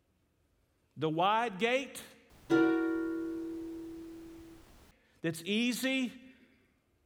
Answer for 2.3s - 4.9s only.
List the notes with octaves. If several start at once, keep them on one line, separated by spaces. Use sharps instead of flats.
E4 F#4 A#4 D5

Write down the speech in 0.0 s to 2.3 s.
the wide gate